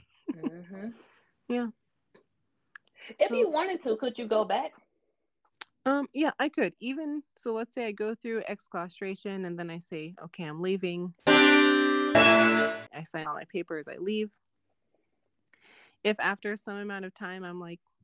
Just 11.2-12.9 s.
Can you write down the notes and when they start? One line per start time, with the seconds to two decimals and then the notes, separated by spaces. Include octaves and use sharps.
11.27 C4 D4 G4
12.15 A2 E5